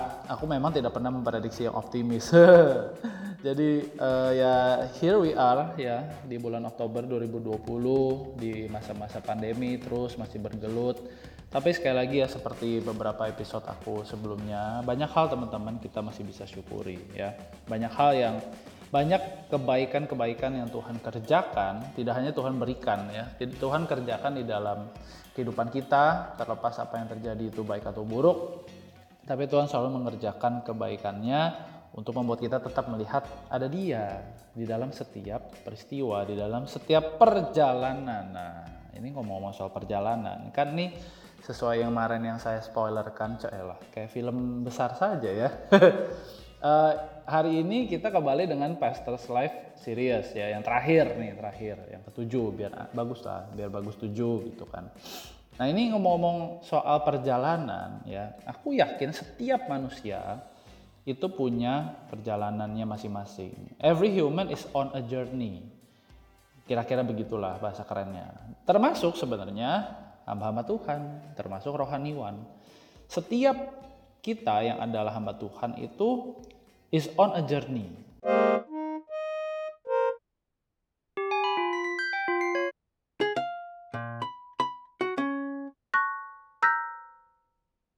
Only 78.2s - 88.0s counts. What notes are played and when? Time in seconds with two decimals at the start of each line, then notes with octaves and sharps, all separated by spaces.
78.25 G#3 A#3 G4 C5 D#5 F5
78.69 D#4
79.10 D#5
79.88 A#4 C5
81.17 G4
81.31 G#5
81.44 B5
81.57 F4
81.73 B6
81.84 B6
81.99 G6
82.13 G5
82.28 F4
82.41 C7
82.55 C#5
83.21 G#4
83.36 F5
83.94 A#2
84.22 B5
84.60 B5
85.01 F#4
85.18 C#4
85.94 A5 C#6 F#6 A#6
86.62 A#5 E6 F#6 G6 A#6 B6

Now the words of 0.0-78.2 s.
aku memang tidak pernah memprediksi yang optimis. Jadi uh, ya here we are ya di bulan Oktober 2020 di masa-masa pandemi terus masih bergelut. Tapi sekali lagi ya seperti beberapa episode aku sebelumnya banyak hal teman-teman kita masih bisa syukuri ya. Banyak hal yang banyak kebaikan-kebaikan yang Tuhan kerjakan tidak hanya Tuhan berikan ya. Tuhan kerjakan di dalam kehidupan kita terlepas apa yang terjadi itu baik atau buruk tapi Tuhan selalu mengerjakan kebaikannya untuk membuat kita tetap melihat ada dia di dalam setiap peristiwa, di dalam setiap perjalanan. Nah, ini ngomong-ngomong soal perjalanan, kan nih sesuai yang kemarin yang saya spoilerkan, lah, kayak film besar saja ya. uh, hari ini kita kembali dengan Pastor's Life Series ya, yang terakhir nih, terakhir, yang ketujuh, biar bagus lah, biar bagus tujuh gitu kan. Nah ini ngomong-ngomong soal perjalanan ya, aku yakin setiap manusia itu punya perjalanannya masing-masing. Every human is on a journey. Kira-kira begitulah bahasa kerennya. Termasuk sebenarnya hamba-hamba Tuhan, termasuk rohaniwan. Setiap kita yang adalah hamba Tuhan itu is on a journey.